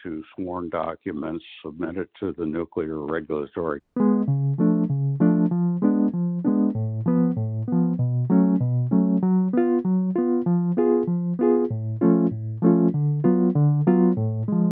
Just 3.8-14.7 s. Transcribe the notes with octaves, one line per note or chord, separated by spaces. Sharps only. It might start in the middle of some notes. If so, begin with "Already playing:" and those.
G#3 B3
C#3
F3 A3 D4
C#3
F3 A3 D4
F3
G#3 B3 D4
F3
G#3 B3 D4
A2
F3 B3
A2
F3 B3
B2
F#3 A3 C#4
B2
F#3 A3 C#4
F#3
B3 F4
F#3
B3 F4
F3
B3 F4 G#4
F3
B3 F4 G#4
A2
F3 A3 C#4 F4
A2
F3 A3 C#4 F4
D3
F#3 B3 F4
D3
F#3 B3 F4
A2
F3 G#3